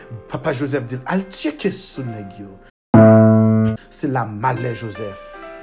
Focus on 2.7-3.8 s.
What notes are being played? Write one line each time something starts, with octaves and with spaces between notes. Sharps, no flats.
A2